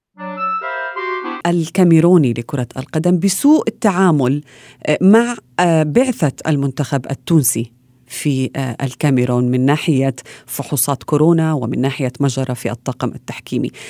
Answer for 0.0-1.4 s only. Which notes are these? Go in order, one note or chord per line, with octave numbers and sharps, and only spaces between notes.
F#3 D4
E6
G4 A#4 C5 E5 F5 B5
F#4 G4 C6
B3 D4 E4 F#4 G4 C5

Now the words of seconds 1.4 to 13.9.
الكاميروني لكرة القدم بسوء التعامل آه، مع آه، بعثة المنتخب التونسي. في آه، الكاميرون من ناحية فحوصات كورونا ومن ناحية مجرى في الطاقم التحكيمي.